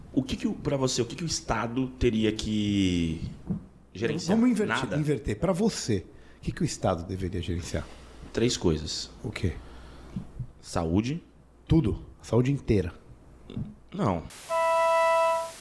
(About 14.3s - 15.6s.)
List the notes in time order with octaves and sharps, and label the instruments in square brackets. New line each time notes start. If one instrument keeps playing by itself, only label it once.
[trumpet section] E5 B5